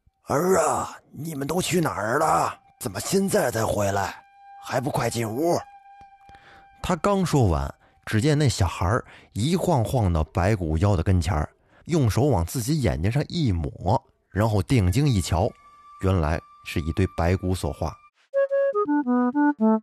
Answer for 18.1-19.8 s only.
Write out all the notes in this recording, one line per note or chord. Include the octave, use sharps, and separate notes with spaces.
C#5
C#5
G#4
D4
B3
D4
A3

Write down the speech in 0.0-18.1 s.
：“儿啊，你们都去哪儿了？怎么现在才回来？还不快进屋！”他刚说完，只见那小孩一晃晃到白骨妖的跟前儿。用手往自己眼睛上一抹，然后定睛一瞧，原来是一堆白骨所化